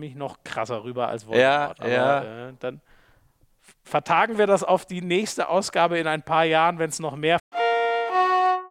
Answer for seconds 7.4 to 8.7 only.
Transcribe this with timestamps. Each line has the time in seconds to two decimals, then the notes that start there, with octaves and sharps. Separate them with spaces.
7.54 A#4 F5
8.11 F#4 F#5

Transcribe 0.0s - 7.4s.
mich noch krasser rüber als Voldemort. Ja, Aber, ja. Äh, dann vertagen wir das auf die nächste Ausgabe in ein paar Jahren, wenn es noch mehr